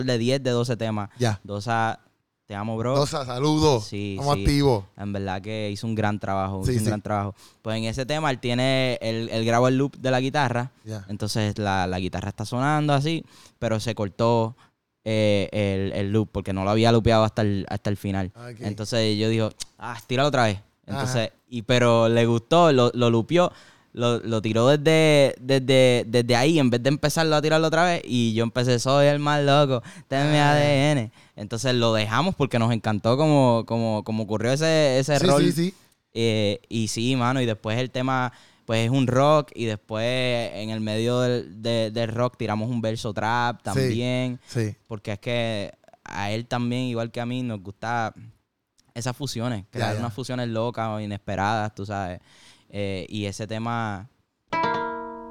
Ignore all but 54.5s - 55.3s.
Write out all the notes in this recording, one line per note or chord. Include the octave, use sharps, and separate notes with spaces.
E4
A#3
A#3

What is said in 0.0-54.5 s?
de 10 de 12 temas. Ya. Dosa, te amo, bro. Dosa, saludos. Sí, Estamos sí. activos. En verdad que hizo un gran trabajo, Sí, hizo un sí. gran trabajo. Pues en ese tema él tiene, él, él grabó el loop de la guitarra, Ya. entonces la, la guitarra está sonando así, pero se cortó eh, el, el loop porque no lo había loopeado hasta el, hasta el final. Ok. Entonces yo digo, ah, tíralo otra vez. Entonces, y pero le gustó, lo, lo lupió, lo, lo tiró desde, desde, desde ahí, en vez de empezarlo a tirarlo otra vez, y yo empecé, soy el más loco, ten mi Ah. ADN. Entonces lo dejamos porque nos encantó como, como, como ocurrió ese, ese Sí, rol. sí, sí. Eh, y sí, mano, y después el tema, pues es un rock, y después en el medio del, de- del rock tiramos un verso trap también, Sí. porque es que a él también, igual que a mí, nos gusta esas fusiones, crear unas fusiones locas o inesperadas, tú sabes. Eh, y ese tema